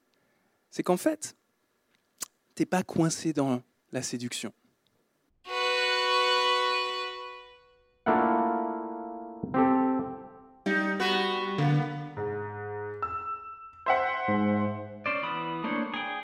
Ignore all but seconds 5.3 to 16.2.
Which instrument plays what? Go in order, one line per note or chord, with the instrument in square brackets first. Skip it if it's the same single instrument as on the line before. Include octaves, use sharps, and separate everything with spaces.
[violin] F#4 B4
[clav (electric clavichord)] A3 A#3 D4 E4 F4 F#5
C4 G4 A4
[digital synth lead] G3 [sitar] D#4
[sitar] B3 F#4 B4
[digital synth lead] D3 [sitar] A#3 B3
[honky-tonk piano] G#2
E6
C5 E5 F#5
[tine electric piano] G#2
[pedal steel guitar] C#4 C5 D5
E3 B3 B5 D#6
A3 A#3 D4 C5 C#5
G#4 G5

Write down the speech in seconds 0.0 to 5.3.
C'est qu'en fait, tu n'es pas coincé dans la séduction.